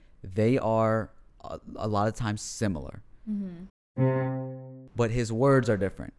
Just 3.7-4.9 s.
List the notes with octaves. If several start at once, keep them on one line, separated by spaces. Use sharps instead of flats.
C3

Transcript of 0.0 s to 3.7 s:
they are a, a lot of times similar, Mm-hmm.